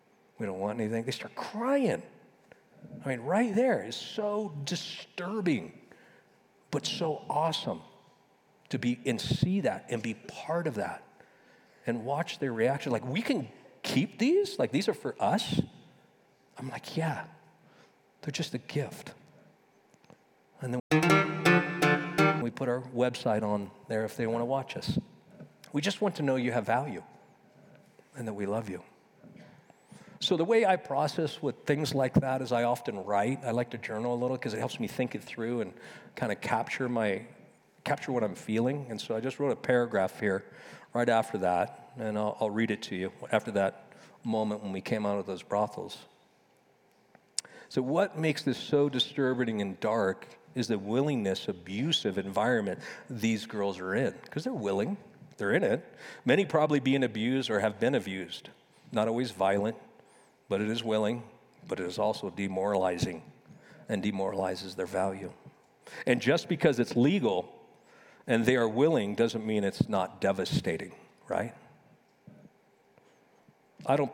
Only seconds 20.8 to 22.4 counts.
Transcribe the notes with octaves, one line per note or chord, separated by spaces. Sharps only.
D#3
F3
D#3 G3
D3 F3
D3 F3
D#3 G3